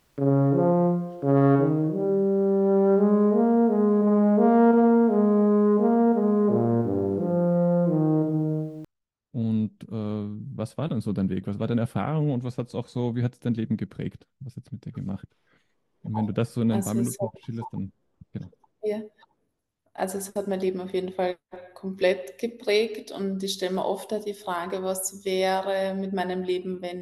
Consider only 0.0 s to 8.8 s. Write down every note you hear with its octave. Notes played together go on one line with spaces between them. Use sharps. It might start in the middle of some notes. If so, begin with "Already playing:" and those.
C#3
F3
C#3
D#3
G3
G#3
A#3
G#3
G#3
A#3
A#3
G#3
A#3
G#3
A#2
G2
F3
D#3
D#3